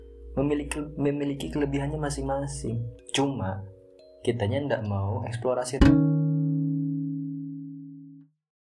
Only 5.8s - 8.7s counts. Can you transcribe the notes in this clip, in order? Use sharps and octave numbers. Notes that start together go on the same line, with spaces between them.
D#3 C#4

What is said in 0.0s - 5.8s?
memiliki memiliki kelebihannya masing-masing. Cuma kitanya nggak mau eksplorasi